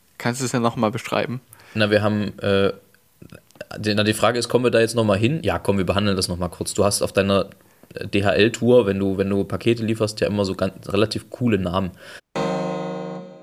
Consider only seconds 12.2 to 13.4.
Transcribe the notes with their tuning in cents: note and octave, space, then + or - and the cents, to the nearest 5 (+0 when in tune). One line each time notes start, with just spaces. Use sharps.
D#3 +0 F#3 -40 C4 +0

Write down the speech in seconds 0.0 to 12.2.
Kannst du es ja nochmal beschreiben? Na, wir haben, äh, die, na, die Frage ist, kommen wir da jetzt nochmal hin? Ja, komm, wir behandeln das nochmal kurz. Du hast auf deiner DHL-Tour, wenn du, wenn du Pakete lieferst, ja immer so ganz, relativ coole Namen.